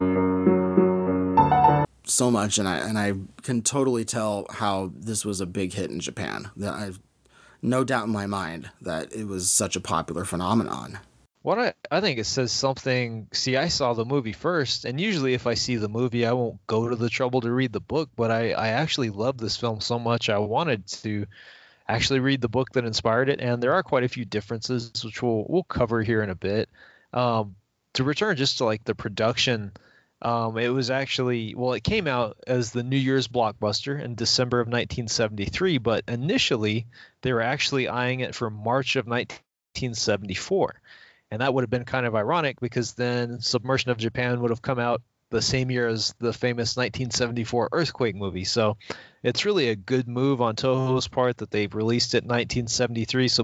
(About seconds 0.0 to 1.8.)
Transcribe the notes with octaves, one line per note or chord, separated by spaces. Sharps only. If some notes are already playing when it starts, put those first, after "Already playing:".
Already playing: F#2 F#3
F#2
F#3
F#3
F#2
D2 A5
F#5
D3 A5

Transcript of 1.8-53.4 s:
so much, and I and I can totally tell how this was a big hit in Japan. That I've no doubt in my mind that it was such a popular phenomenon. What I, I think it says something. See, I saw the movie first, and usually if I see the movie, I won't go to the trouble to read the book. But I, I actually love this film so much, I wanted to actually read the book that inspired it. And there are quite a few differences, which we'll we'll cover here in a bit. Um, to return just to like the production, um, it was actually well, it came out as the New Year's blockbuster in December of 1973, but initially they were actually eyeing it for March of 1974, and that would have been kind of ironic because then Submersion of Japan would have come out the same year as the famous 1974 earthquake movie. So it's really a good move on Toho's part that they've released it in 1973 so